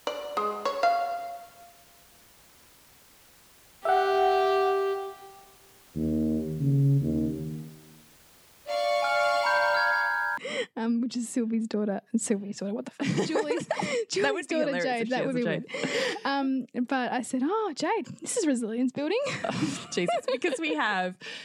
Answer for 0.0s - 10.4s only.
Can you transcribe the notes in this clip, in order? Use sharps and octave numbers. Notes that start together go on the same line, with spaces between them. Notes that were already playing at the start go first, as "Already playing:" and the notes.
D5
G#3
C#5
F5
G4 E5 F#5
D#2
C#3
D#2
D5 F5 C#6
G#5 F6
A#5 B5 G6
F6 G#6